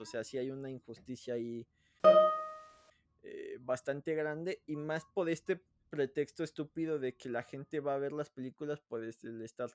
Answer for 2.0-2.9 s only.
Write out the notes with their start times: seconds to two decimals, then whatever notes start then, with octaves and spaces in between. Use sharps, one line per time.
2.04 D#5